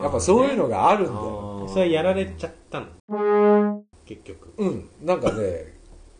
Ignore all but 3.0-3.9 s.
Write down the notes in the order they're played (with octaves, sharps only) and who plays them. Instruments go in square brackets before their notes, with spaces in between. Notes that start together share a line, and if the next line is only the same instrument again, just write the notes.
[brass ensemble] G#3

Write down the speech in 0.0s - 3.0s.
やっぱそういうのがあるんだよ、それやられちゃったの？